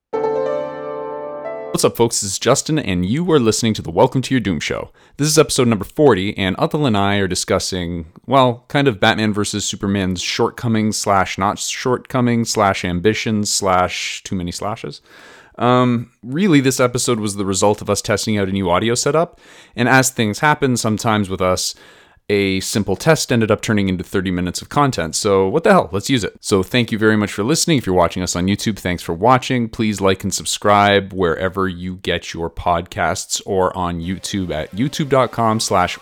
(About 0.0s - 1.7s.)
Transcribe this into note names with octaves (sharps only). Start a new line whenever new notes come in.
E2 D3 C4 A4
A4
C5
D5
E5